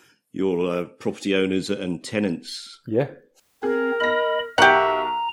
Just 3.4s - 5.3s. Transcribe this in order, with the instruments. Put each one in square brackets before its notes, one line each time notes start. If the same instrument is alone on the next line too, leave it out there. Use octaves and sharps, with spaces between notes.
[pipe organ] C4 [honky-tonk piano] G#4 [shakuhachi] A#4
[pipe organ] D#5 B5 [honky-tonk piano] F6 A#6
[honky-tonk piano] B1 A#4 C#6 [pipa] G4 F#5 [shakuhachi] E5 [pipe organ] A#5